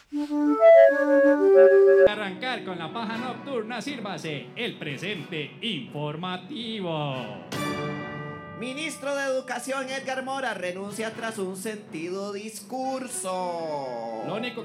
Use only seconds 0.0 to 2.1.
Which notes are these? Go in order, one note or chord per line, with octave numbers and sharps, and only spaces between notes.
D4
D4
A4
E5
C#5
D4
C#5
D4
G4
C#5
G4
C#5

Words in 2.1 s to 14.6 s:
arrancar con la paja nocturna, sírvase el presente informativo. Ministro de Educación Edgar Mora renuncia tras un sentido discurso. Lo único